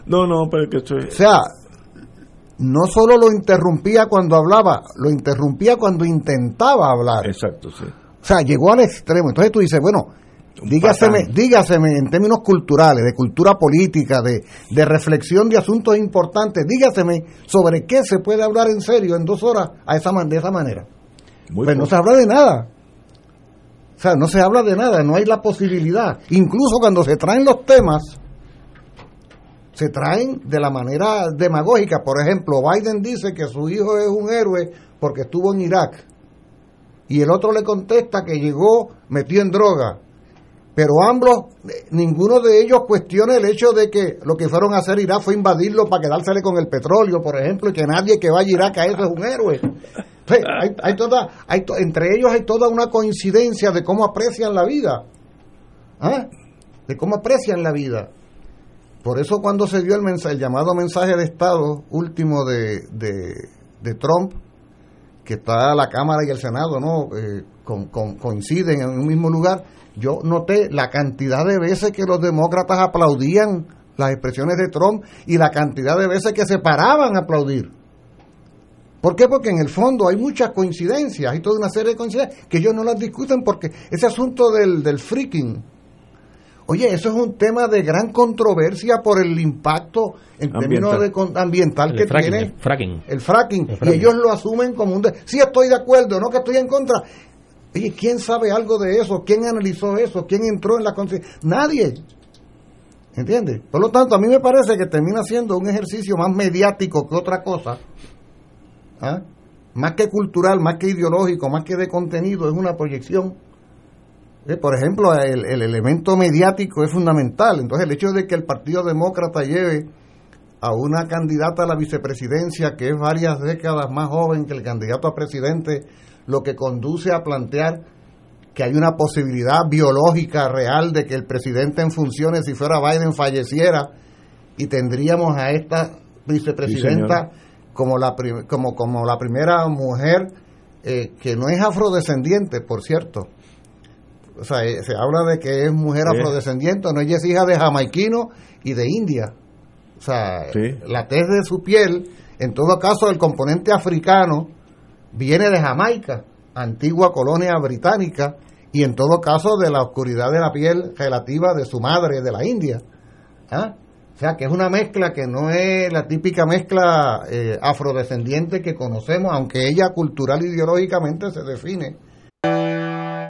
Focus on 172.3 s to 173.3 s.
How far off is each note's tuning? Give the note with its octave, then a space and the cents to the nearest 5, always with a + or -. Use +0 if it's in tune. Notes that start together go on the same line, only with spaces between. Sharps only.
E3 +0 D5 +0 F#5 +25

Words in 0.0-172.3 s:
No, no, pero que O sea, no solo lo interrumpía cuando hablaba, lo interrumpía cuando intentaba hablar. Exacto, sí. O sea, llegó al extremo. Entonces tú dices, bueno, dígaseme, dígaseme en términos culturales, de cultura política, de, de reflexión de asuntos importantes, dígaseme sobre qué se puede hablar en serio en dos horas a esa, de esa manera. pues no se habla de nada. O sea, no se habla de nada, no hay la posibilidad. Incluso cuando se traen los temas, se traen de la manera demagógica. Por ejemplo, Biden dice que su hijo es un héroe porque estuvo en Irak. Y el otro le contesta que llegó metido en droga. Pero ambos, ninguno de ellos cuestiona el hecho de que lo que fueron a hacer Irak fue invadirlo para quedársele con el petróleo, por ejemplo, y que nadie que vaya a Irak a eso es un héroe. hay, hay toda, hay, entre ellos hay toda una coincidencia de cómo aprecian la vida. ¿Ah? De cómo aprecian la vida. Por eso cuando se dio el, mensaje, el llamado mensaje de Estado último de, de, Trump, que está la Cámara y el Senado, ¿no? Eh, coinciden en un mismo lugar, yo noté la cantidad de veces que los demócratas aplaudían las expresiones de Trump y la cantidad de veces que se paraban a aplaudir. ¿Por qué? Porque en el fondo hay muchas coincidencias, hay toda una serie de coincidencias que ellos no las discuten porque ese asunto del, del freaking, Oye, eso es un tema de gran controversia por el impacto en términos de ambiental que tiene el fracking. el fracking. Y ellos lo asumen como un... De, sí estoy de acuerdo, no que estoy en contra. Oye, ¿quién sabe algo de eso? ¿Quién analizó eso? ¿Quién entró en la conciencia? Nadie. ¿Entiendes? Por lo tanto, a mí me parece que termina siendo un ejercicio más mediático que otra cosa. ¿Ah? Más que cultural, más que ideológico, más que de contenido, es una proyección eh, por ejemplo, el, elemento mediático es fundamental. Entonces, el hecho de que el Partido Demócrata lleve a una candidata a la vicepresidencia que es varias décadas más joven que el candidato a presidente, lo que conduce a plantear que hay una posibilidad biológica real de que el presidente en funciones, si fuera Biden, falleciera y tendríamos a esta vicepresidenta como, la como, como la primera mujer eh, que no es afrodescendiente, por cierto, o sea, eh, se habla de que es mujer afrodescendiente, no ella es hija de jamaiquino y de India. O sea, la tez de su piel, en todo caso, el componente africano viene de Jamaica, antigua colonia británica, y en todo caso de la oscuridad de la piel relativa de su madre, de la India. ¿Ah? O sea, que es una mezcla que no es la típica mezcla eh, afrodescendiente que conocemos, aunque ella cultural e ideológicamente se define